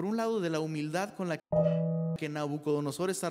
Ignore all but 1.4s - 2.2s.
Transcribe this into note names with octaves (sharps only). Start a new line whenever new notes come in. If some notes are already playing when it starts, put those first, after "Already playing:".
E3 D#5
D5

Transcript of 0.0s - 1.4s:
un lado, de la humildad con la